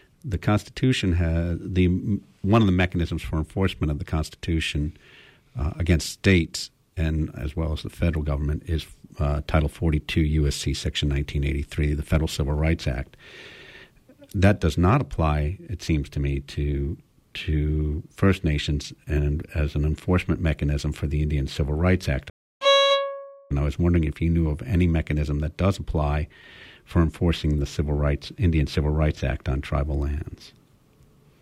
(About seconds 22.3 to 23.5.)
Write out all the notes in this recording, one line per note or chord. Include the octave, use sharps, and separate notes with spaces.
C#5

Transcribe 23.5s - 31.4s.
And I was wondering if you knew of any mechanism that does apply for enforcing the Civil Rights Indian Civil Rights Act on tribal lands.